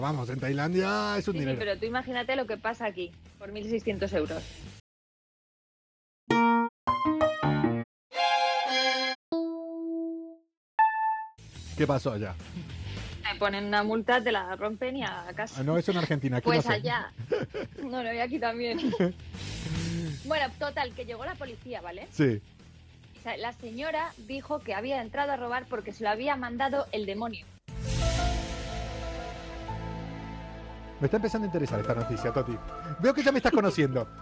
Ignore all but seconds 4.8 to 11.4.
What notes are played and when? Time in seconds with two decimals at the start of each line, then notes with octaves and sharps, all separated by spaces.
6.30 A#3 A#4
6.87 C6
7.05 D#4
7.21 D#5
7.43 D2
7.64 A#2
8.13 C5 F5 G5 G#5
8.66 C4 G5 G#6 C7
9.32 E4
10.79 A5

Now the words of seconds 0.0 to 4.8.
Vamos, en Tailandia es un Sí, sí, dinero. pero tú imagínate lo que pasa aquí, por 1.600 euros.